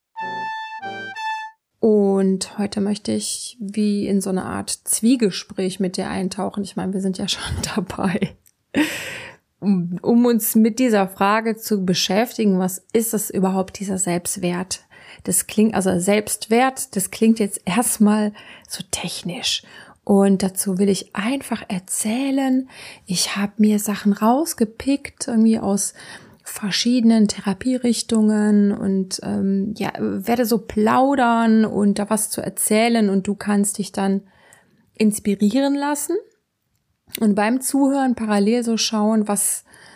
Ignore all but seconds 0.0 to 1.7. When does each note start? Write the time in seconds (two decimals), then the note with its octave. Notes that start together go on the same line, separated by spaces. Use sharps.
0.18 C3 F#3 A#3 A5
0.82 A2 G3 A#3 G5
1.15 A5